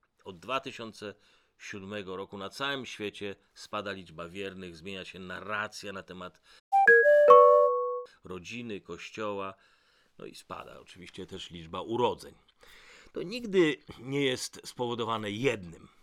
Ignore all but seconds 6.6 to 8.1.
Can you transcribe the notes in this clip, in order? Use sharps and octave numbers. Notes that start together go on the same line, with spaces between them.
G5
A#4 G#6
D5
B4 C#6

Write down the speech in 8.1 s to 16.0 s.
rodziny, kościoła, no i spada oczywiście też liczba urodzeń. To nigdy nie jest spowodowane jednym